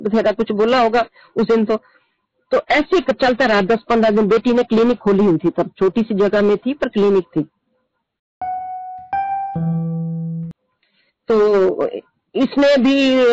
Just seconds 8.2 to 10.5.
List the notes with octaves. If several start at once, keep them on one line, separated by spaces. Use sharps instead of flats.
F#5
G5
E3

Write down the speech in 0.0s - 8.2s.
कुछ बोला होगा उस दिन तो। तो ऐसे चलता रहा। दस पंद्रह दिन बेटी ने क्लिनिक खोली हुई थी, तब छोटी सी जगह में थी, पर क्लिनिक थी।